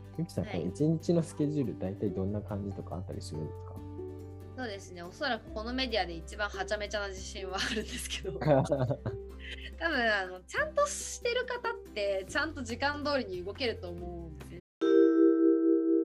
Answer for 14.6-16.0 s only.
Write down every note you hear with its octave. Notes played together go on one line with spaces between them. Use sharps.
E4 G4 A#4